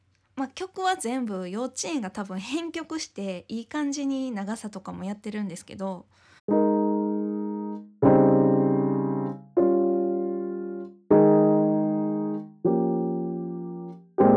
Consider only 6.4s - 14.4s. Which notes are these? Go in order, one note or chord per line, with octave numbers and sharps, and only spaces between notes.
G#3 D#4 A#4
C#3 G3 C4 D#4
G3 C#4 F4
D#3 G#3 D#4 G#4
F3 A#3 C#4 G4
A#2 G#3 C4 G4